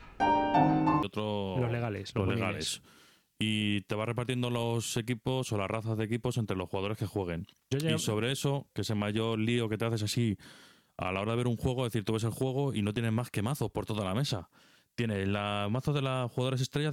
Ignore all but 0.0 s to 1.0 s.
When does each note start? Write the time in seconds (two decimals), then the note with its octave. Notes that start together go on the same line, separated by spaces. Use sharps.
0.20 A3 D4 G4 G5 A#5
0.54 D#3 G3 C4 D#4 F#5 A5
0.87 D3 A5 C6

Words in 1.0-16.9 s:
otro Los legales, los legales. y te va repartiendo los equipos o las razas de equipos entre los jugadores que jueguen. Yo ya- Y sobre eso, que es el mayor lío que te haces así a la hora de ver un juego, es decir, tú ves el juego y no tienes más que mazos por toda la mesa. Tienes los mazos de los jugadores estrellas